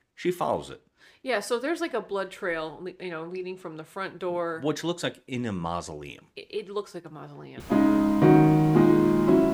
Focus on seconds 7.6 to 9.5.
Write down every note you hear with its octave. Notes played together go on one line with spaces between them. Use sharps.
C#3 G#3 D#4
D#3 F#3 C#4 F#4
A#2 G#3 D#4
F#3 C#4 E4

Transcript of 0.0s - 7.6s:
She follows it, Yeah, so there's like a blood trail, you know, leading from the front door. which looks like in a mausoleum. It, it looks like a mausoleum.